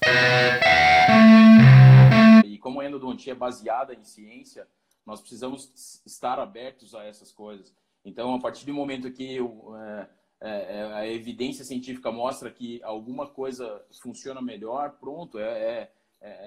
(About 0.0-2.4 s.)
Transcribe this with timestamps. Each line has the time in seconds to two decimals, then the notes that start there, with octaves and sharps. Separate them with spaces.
0.03 B4 D#5
0.62 E5 F#5
1.09 A3
1.59 C2
2.11 A3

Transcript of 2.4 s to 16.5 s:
e como a endodontia é baseada em ciência, nós precisamos estar abertos a essas coisas. Então, a partir do momento que é, é, é, a evidência científica mostra que alguma coisa funciona melhor, pronto, é, é,